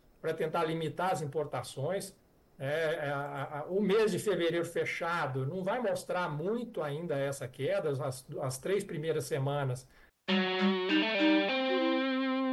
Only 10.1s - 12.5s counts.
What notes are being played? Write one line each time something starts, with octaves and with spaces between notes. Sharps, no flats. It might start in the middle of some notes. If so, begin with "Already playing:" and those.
F#3 G3
G3
G3 D#4
A3
G3 D#4
C4
F#4
E4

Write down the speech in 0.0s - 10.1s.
para tentar limitar as importações. É, é, a, a, o mês de fevereiro fechado não vai mostrar muito ainda essa queda. As, as três primeiras semanas